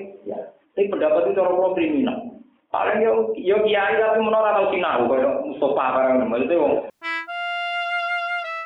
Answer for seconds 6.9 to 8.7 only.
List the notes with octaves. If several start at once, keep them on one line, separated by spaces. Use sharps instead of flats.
E4
F5
E5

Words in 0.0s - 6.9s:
ya. Ini pendapat itu orang kriminal. Paling yo yo kiai tapi menolak tahu sinau kaya Mustafa barang maksudnya wong